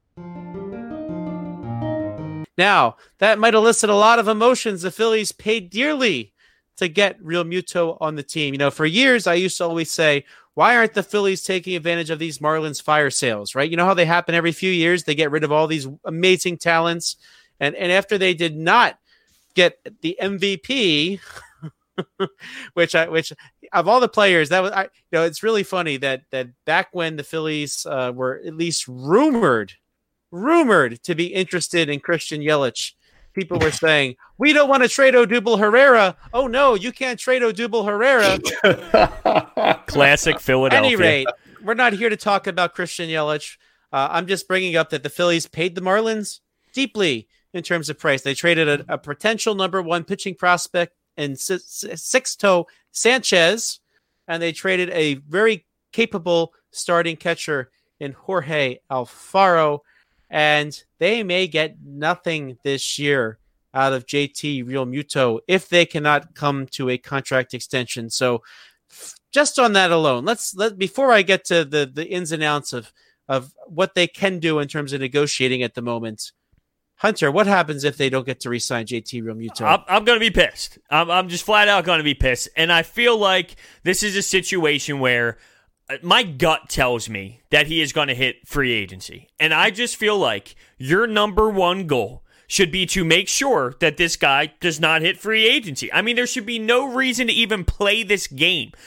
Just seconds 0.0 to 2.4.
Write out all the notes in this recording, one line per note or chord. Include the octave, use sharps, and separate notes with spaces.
F3
D4
G3
A#3
D#4
F3
D4
D4
A#2
D#4
G#2
D#3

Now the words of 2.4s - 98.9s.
Now, that might elicit a lot of emotions. The Phillies paid dearly to get Realmuto on the team. You know, for years, I used to always say, why aren't the Phillies taking advantage of these Marlins fire sales, right? You know how they happen every few years? They get rid of all these amazing talents and and after they did not get the MVP, which I which of all the players that was I you know it's really funny that that back when the Phillies uh, were at least rumored rumored to be interested in Christian Yelich. People were saying, "We don't want to trade Odubel Herrera." Oh no, you can't trade Odubel Herrera. Classic Philadelphia. At any rate, we're not here to talk about Christian Yelich. Uh, I'm just bringing up that the Phillies paid the Marlins deeply in terms of price. They traded a, a potential number one pitching prospect in Sixto Sanchez, and they traded a very capable starting catcher in Jorge Alfaro. And they may get nothing this year out of JT Realmuto if they cannot come to a contract extension. So, just on that alone, let's let before I get to the the ins and outs of of what they can do in terms of negotiating at the moment. Hunter, what happens if they don't get to resign JT Realmuto? I'm, I'm going to be pissed. I'm, I'm just flat out going to be pissed. And I feel like this is a situation where uh, my gut tells me that he is going to hit free agency. And I just feel like your number one goal should be to make sure that this guy does not hit free agency. I mean, there should be no reason to even play this game.